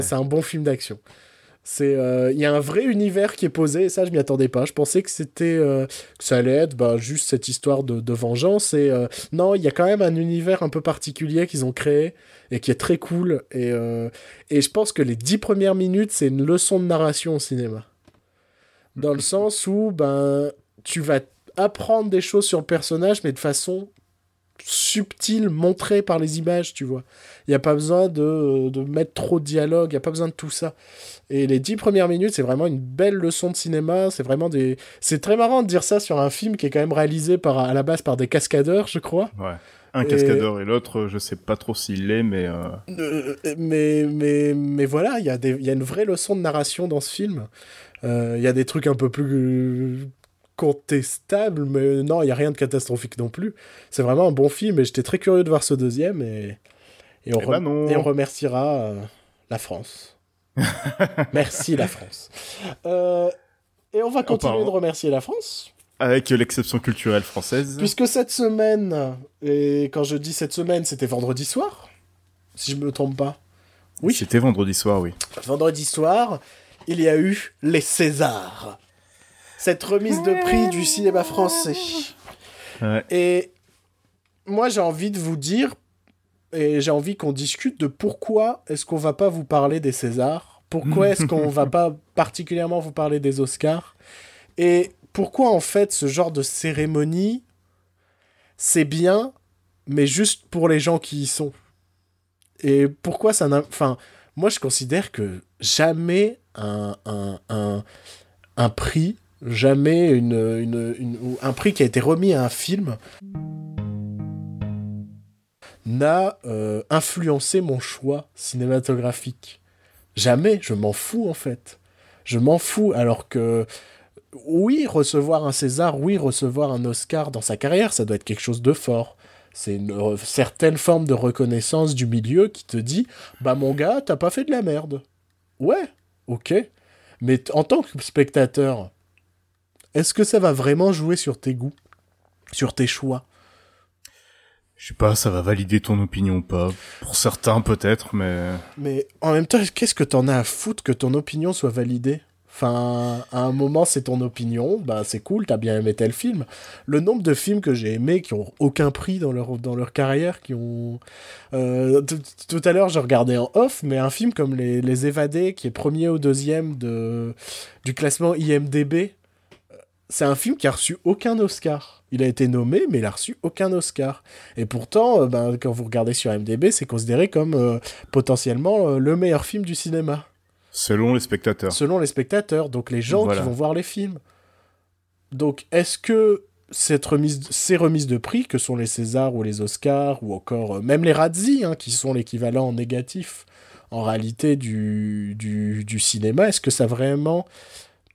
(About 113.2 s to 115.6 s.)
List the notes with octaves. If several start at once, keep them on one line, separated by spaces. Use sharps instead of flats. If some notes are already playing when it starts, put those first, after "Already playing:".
Already playing: G3
D#3
G#2
D#3
G#2